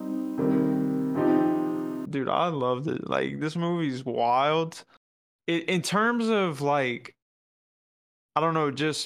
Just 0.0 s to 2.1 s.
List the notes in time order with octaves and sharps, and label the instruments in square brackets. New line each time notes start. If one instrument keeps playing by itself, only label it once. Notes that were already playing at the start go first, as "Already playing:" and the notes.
Already playing: [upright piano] G3 C4 D#4
C3 D#3 G3
C3 F3 C4 D#4 G4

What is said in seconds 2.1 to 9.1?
dude, I loved it. Like this movie's wild. It, in terms of like I don't know, just